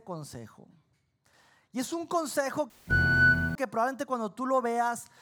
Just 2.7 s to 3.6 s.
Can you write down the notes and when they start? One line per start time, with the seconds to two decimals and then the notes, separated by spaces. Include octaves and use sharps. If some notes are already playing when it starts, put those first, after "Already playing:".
2.90 F1 E2 F#6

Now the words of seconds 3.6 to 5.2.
que probablemente cuando tú lo veas